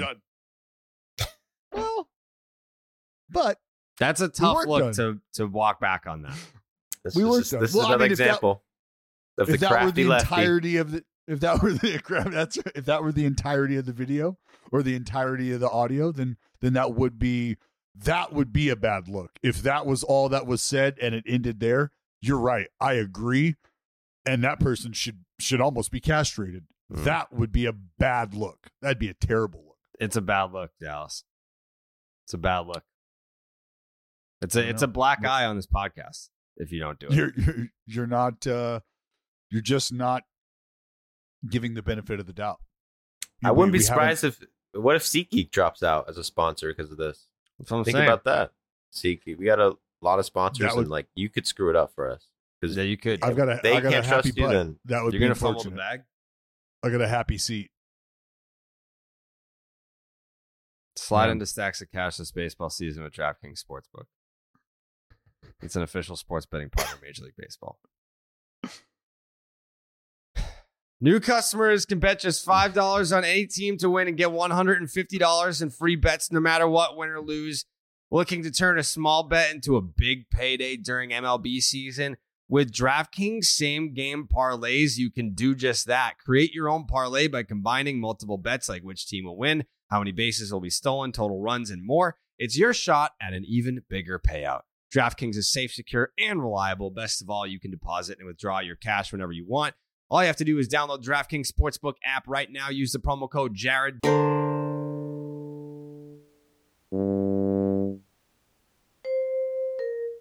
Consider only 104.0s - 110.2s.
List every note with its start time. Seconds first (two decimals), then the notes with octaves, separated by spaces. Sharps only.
104.03 D3 A#4 C5
106.93 G2
109.05 C5
109.79 A#4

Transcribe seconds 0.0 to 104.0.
Done. Well, but That's a tough weren't look done. to to walk back on that. This, We this were is, done. this is Well, I mean, if that- example of the if that were crafty the lefty. entirety of the if that were the that's if that were the entirety of the video or the entirety of the audio then then that would be that would be a bad look if that was all that was said and it ended there you're right i agree and that person should should almost be castrated Mm. that would be a bad look that'd be a terrible look It's a bad look, Dallas. It's a bad look. It's a I it's a black eye on this podcast if you don't do it. you're you're, you're not uh you're just not giving the benefit of the doubt I wouldn't We- be we haven't- surprised if. What if SeatGeek drops out as a sponsor because of this? That's what I'm Think saying. about that. SeatGeek. We got a lot of sponsors, would- and like you could screw it up for us because Yeah, you could. I've got a, They I got can't happy trust you butt. then. That would You're be gonna fumble the unfortunate. bag. I got a happy seat. Slide Um, into stacks of cash this baseball season with DraftKings Sportsbook. It's an official sports betting partner of Major League Baseball. New customers can bet just $5 on any team to win and get $150 in free bets no matter what, win or lose. Looking to turn a small bet into a big payday during MLB season? With DraftKings same game parlays, you can do just that. Create your own parlay by combining multiple bets like which team will win, how many bases will be stolen, total runs, and more. It's your shot at an even bigger payout. DraftKings is safe, secure, and reliable. Best of all, you can deposit and withdraw your cash whenever you want. All you have to do is download DraftKings Sportsbook app right now. Use the promo code Jared.